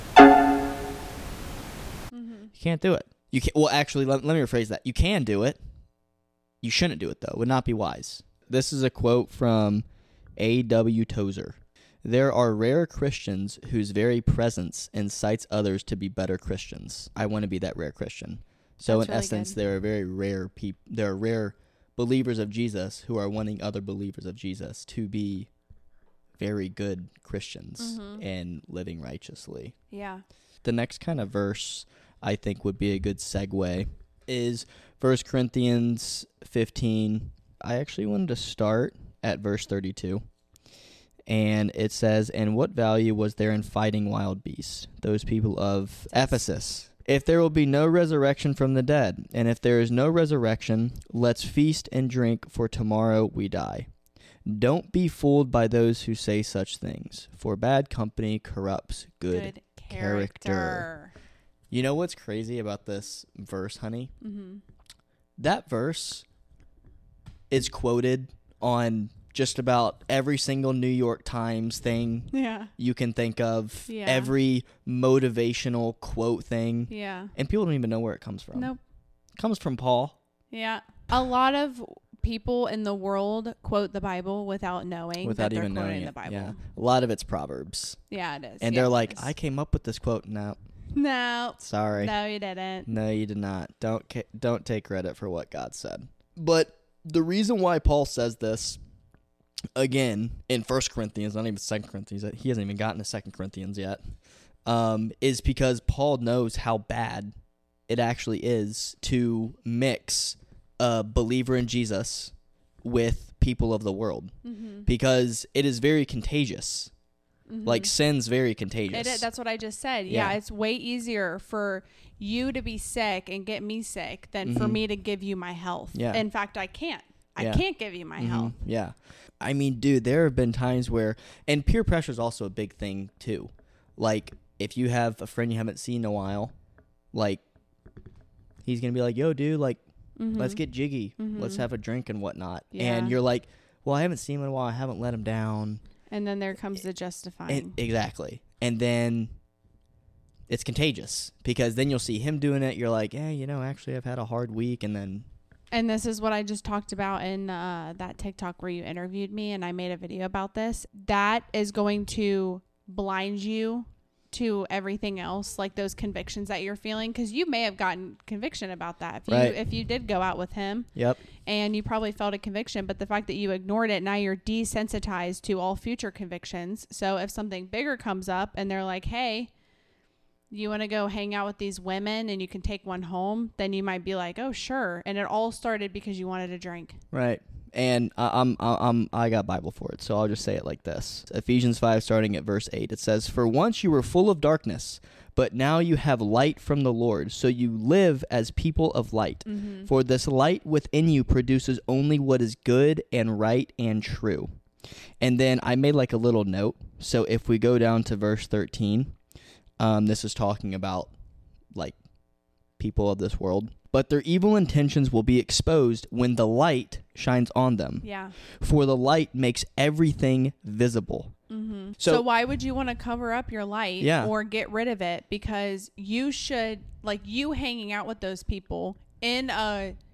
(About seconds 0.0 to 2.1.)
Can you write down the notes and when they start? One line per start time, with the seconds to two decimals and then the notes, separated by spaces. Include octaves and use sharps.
0.16 C#4 G#4 F5 F#5 A5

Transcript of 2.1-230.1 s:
Mm-hmm. You can't do it. You can well actually let, let me rephrase that. You can do it. You shouldn't do it though. It would not be wise. This is a quote from A.W. Tozer. There are rare Christians whose very presence incites others to be better Christians. I want to be that rare Christian. So That's in really essence, good. there are very rare people. There are rare believers of Jesus who are wanting other believers of Jesus to be very good Christians Mhm. and living righteously. Yeah. The next kind of verse I think would be a good segue is First Corinthians 15. I actually wanted to start at verse 32. And it says, And what value was there in fighting wild beasts, those people of Ephesus? If there will be no resurrection from the dead, and if there is no resurrection, let's feast and drink, for tomorrow we die. Don't be fooled by those who say such things, for bad company corrupts good. character. You know what's crazy about this verse, honey? Mm-hmm. That verse is quoted on just about every single New York Times thing Yeah. you can think of, Yeah. every motivational quote thing, Yeah. and people don't even know where it comes from. Nope. It comes from Paul. Yeah. A lot of people in the world quote the Bible without knowing Without that they're even knowing the Bible. Yeah. A lot of it's Proverbs. Yeah, it is. And Yeah, they're like, is. I came up with this quote. No, no, sorry. no, you didn't. No, you did not. Don't ca- don't take credit for what God said. But the reason why Paul says this again in First Corinthians, not even Second Corinthians, he hasn't even gotten to Second Corinthians yet, um, is because Paul knows how bad it actually is to mix a believer in Jesus with people of the world, Mm-hmm. because it is very contagious. Like sin's very contagious. It, that's what I just said. Yeah. Yeah. it's way easier for you to be sick and get me sick than for Mhm. me to give you my health. Yeah. In fact, I can't. I Yeah. can't give you my Mhm, health. Yeah. I mean, dude, there have been times where, and peer pressure is also a big thing too. Like, if you have a friend you haven't seen in a while, like, he's going to be like, yo, dude, like, let's get jiggy. Let's have a drink and whatnot. Mm-hmm. Yeah. And you're like, well, I haven't seen him in a while. I haven't let him down. And then there comes the justifying. And, exactly. And then it's contagious because then you'll see him doing it. You're like, yeah, you know, actually, I've had a hard week. And then, And this is what I just talked about in uh, that TikTok where you interviewed me and I made a video about this. That is going to blind you to everything else, like those convictions that you're feeling, because you may have gotten conviction about that if you Right. if you did go out with him yep. and you probably felt a conviction, but the fact that you ignored it, now you're desensitized to all future convictions. So if something bigger comes up and they're like, "Hey," you want to go hang out with these women and you can take one home, then you might be like, oh, sure. And it all started because you wanted a drink. Right. And I- I'm I'm I got Bible for it, so I'll just say it like this. Ephesians 5 starting at verse 8. It says, "For once you were full of darkness, but now you have light from the Lord, so you live as people of light. For this light within you produces only what is good and right and true." And then I made like a little note. So if we go down to verse 13, um, this is talking about like people of this world. But their evil intentions will be exposed when the light shines on them. Yeah. For the light makes everything visible. Mm-hmm. So- So, why would you want to cover up your light Yeah. or get rid of it? Because you should, like, you hanging out with those people in a